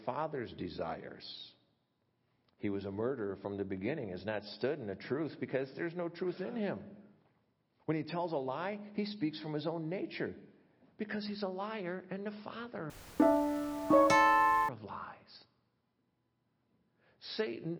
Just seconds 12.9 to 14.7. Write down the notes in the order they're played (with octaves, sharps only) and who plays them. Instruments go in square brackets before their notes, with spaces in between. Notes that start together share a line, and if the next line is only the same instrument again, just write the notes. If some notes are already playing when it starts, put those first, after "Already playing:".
[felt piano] D4 E5
[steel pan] D#4 C#5 [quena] C#6
[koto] A4 [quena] C6